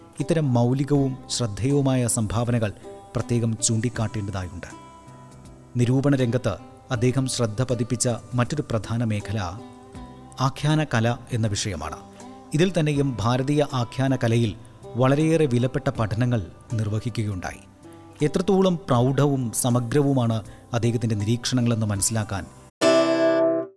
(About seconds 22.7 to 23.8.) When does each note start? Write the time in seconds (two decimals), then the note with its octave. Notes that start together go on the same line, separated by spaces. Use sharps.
22.81 C3 E3 D4 E4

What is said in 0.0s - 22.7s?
ഇത്തരം മൗലികവും ശ്രദ്ധേയവുമായ സംഭാവനകൾ പ്രത്യേകം ചൂണ്ടിക്കാട്ടേണ്ടതായുണ്ട്. നിരൂപണ രംഗത്ത് അദ്ദേഹം ശ്രദ്ധ പതിപ്പിച്ച മറ്റൊരു പ്രധാന മേഖല ആഖ്യാന കല എന്ന വിഷയമാണ്. ഇതിൽ തന്നെയും ഭാരതീയ ആഖ്യാന കലയിൽ വളരെയേറെ വിലപ്പെട്ട പഠനങ്ങൾ നിർവഹിക്കുകയുണ്ടായി. എത്രത്തോളം പ്രൗഢവും സമഗ്രവുമാണ് അദ്ദേഹത്തിന്റെ നിരീക്ഷണങ്ങളെന്ന് മനസ്സിലാക്കാൻ